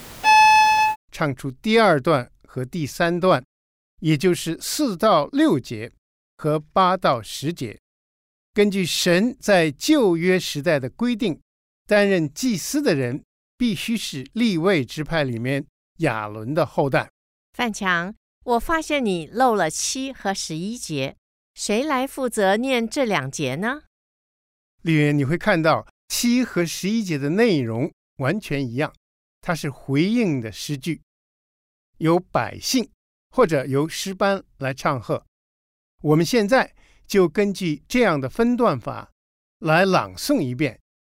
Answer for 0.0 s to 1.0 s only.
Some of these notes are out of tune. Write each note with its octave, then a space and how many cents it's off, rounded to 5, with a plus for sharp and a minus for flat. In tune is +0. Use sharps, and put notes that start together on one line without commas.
A5 -35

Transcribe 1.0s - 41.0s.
唱出第二段和第三段，也就是四到六节和八到十节。根据神在旧约时代的规定，担任祭司的人必须是立位支派里面亚伦的后代。范强，我发现你漏了七和十一节，谁来负责念这两节呢？丽云，你会看到七和十一节的内容完全一样，它是回应的诗句，由百姓或者由诗班来唱和。我们现在。就根据这样的分段法来朗诵一遍，